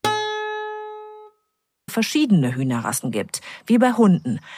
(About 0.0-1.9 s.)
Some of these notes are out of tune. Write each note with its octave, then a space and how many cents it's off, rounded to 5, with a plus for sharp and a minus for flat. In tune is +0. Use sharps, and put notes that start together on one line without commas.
G#4 +45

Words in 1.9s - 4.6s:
verschiedene Hühnerrassen gibt, wie bei Hunden.